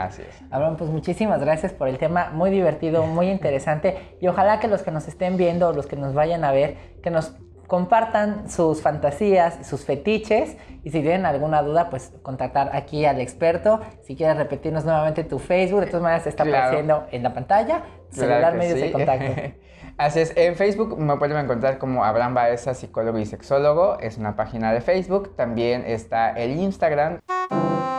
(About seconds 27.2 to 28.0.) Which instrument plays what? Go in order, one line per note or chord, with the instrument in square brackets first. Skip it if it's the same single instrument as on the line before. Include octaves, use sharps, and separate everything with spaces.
[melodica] F#4
[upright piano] G1 G2 E3 [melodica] C4